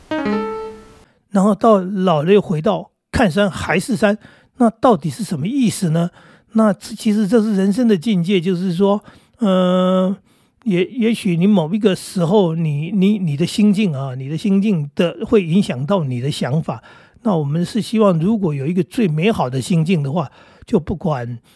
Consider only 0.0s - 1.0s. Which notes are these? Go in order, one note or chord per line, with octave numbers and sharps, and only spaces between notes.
D#4
C#4
G#3
A4